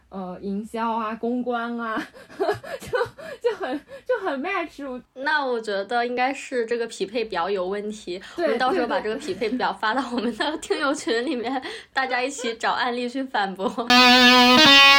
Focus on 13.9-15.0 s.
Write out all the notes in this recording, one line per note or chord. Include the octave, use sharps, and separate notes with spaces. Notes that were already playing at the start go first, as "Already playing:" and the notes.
Already playing: B3
D#4
C#4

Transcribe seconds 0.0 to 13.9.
呃，营销啊，公关啊，就 就很就很 match。那我觉得应该是这个匹配表有问题。我们到时候把这个匹配表发到我们的听友群里面，大家一起找案例去反驳。